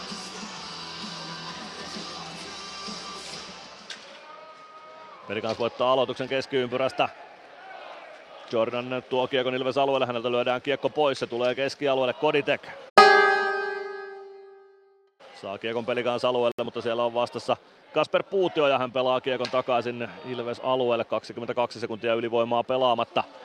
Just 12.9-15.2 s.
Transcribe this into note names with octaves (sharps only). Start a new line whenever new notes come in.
G4 G#4